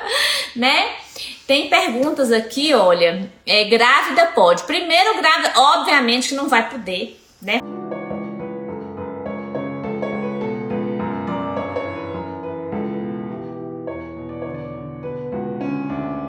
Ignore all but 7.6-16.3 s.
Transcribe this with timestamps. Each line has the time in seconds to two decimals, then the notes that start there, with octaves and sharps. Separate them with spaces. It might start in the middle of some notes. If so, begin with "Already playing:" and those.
Already playing: C#2 D4
7.72 F#4
7.81 E3
7.91 C#5
8.06 D5
8.10 C#2 C#5
8.39 C#2 B4
8.68 F#2 A4
8.97 F#2 B4
9.26 C#2 C#5
9.55 C#3 C#5
9.83 C#2 A4
10.02 C#5
10.12 C#2
10.22 B4
10.41 B2 A4
10.70 C#2 B4
10.99 F#2
11.27 F#2 D5
11.57 G2 C#5
11.76 C#5
11.85 E3
11.95 B4
12.14 F#2
12.43 E3 B4
12.72 C#2 A4
12.91 B4
13.01 B2
13.30 E3 G4
13.49 G4
13.59 E3
13.87 E2 C#5
14.17 B2
14.29 D5
14.42 D3 C#5
14.54 D5
14.74 D3
15.03 B2 B4
15.32 C#2 F#4
15.60 D3 C#4
15.89 D2 D4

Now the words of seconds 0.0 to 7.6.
né? Tem perguntas aqui, olha. É, grávida pode. Primeiro, grávida, obviamente que não vai poder, né,